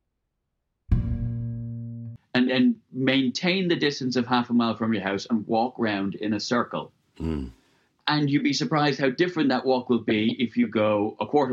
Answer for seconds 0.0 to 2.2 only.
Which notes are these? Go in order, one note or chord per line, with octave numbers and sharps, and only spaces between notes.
A#2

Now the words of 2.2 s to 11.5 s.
and then maintain the distance of half a mile from your house and walk round in a circle. Hmm. And you'd be surprised how different that walk will be if you go a quarter